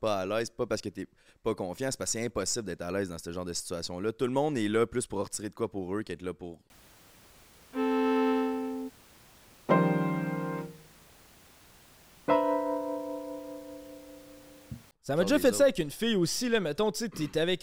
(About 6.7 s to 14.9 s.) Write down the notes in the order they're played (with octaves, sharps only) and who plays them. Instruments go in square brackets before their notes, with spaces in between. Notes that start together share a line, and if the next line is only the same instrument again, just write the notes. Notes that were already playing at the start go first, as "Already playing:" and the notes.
[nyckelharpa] C4 A4
[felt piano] D#3 F3 G3 C#4 A#4 C5
[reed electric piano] D4 B4 C5 E5 A#5 B5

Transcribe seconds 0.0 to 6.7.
pas à l'aise, pas parce que t'es pas confiant, c'est parce que c'est impossible d'être à l'aise dans ce genre de situation-là. Tout le monde est là plus pour retirer de quoi pour eux qu'être là pour.